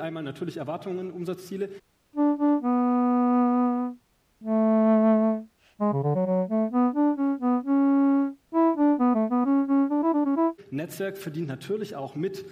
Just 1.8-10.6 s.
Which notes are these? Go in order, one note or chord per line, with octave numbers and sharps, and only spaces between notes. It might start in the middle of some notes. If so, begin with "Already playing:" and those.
D4
D4
B3
A3
G#3
C#3
D3
F#3
F#3
A3
B3
D4
C#4
B3
C#4
E4
D4
B3
A3
B3
C#4
C#4
D4
E4
D4
C#4
E4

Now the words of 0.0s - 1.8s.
Einmal natürlich Erwartungen, Umsatzziele.